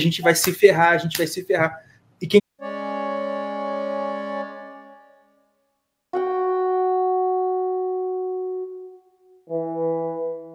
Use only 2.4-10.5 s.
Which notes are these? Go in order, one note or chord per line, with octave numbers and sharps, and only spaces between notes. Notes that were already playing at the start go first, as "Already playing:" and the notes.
G#3 C#4 C#5 D5
F#4 F#5 G5
E3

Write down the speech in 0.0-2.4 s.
gente vai se ferrar, a gente vai se ferrar. E quem